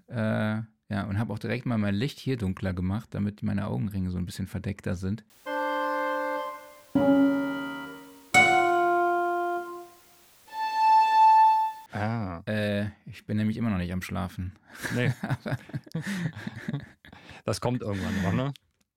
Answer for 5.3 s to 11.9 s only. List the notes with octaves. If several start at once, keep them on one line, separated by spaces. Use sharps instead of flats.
D4 C5 C6
D#2 C#4 A#4 B5
F4 F#5
A5